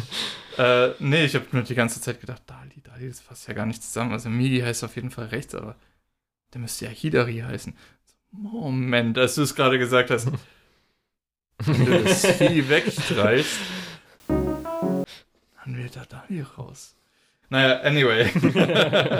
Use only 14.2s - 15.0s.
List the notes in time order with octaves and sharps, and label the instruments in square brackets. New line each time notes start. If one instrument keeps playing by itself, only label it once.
[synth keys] C#2 C#3 F#3 D#4
D#4
E4
C#3 F#3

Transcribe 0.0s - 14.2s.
äh, nee, ich habe nur die ganze Zeit gedacht, Dali, Dali, das passt ja gar nicht zusammen. Also Migi heißt auf jeden Fall rechts, aber der müsste ja Hidari heißen. Moment, als du es gerade gesagt hast, wenn du das Vieh wegstreichst,